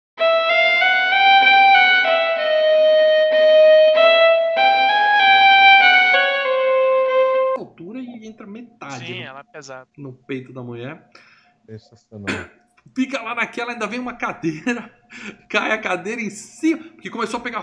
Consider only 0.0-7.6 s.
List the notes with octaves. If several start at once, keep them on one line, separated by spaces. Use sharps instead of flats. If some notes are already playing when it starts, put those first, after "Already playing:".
E5
F5
F#5
G5
G5
F#5
E5
D#5
D#5
E5
G5
G#5
G5
F#5
C#5
C5
C5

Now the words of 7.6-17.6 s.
altura e entra metade sim, no, ela é pesada. no peito da mulher. Sensacional. Fica lá naquela, ainda vem uma cadeira, cai a cadeira em cima, porque começou a pegar